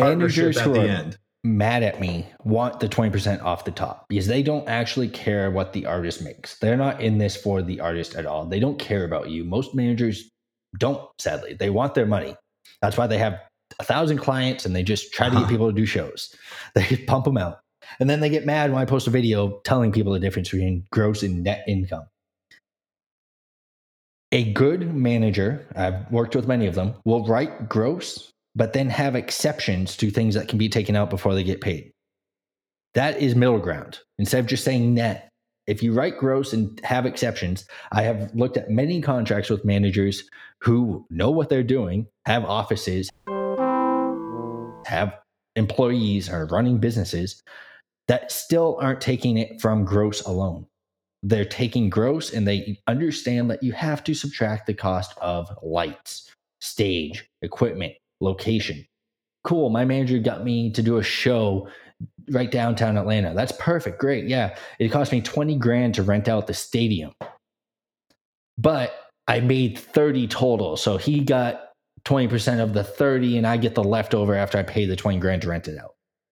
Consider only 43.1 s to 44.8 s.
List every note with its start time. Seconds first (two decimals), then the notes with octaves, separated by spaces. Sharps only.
43.27 G3 C5
43.58 E3 A3 C4
44.29 A#2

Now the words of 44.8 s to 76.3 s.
have employees, are running businesses that still aren't taking it from gross alone. They're taking gross and they understand that you have to subtract the cost of lights, stage, equipment, location cool. My manager got me to do a show right downtown Atlanta. That's perfect. Great. Yeah. It cost me 20 grand to rent out the stadium. But I made 30 total. So he got 20% of the 30 and I get the leftover after I pay the 20 grand to rent it out.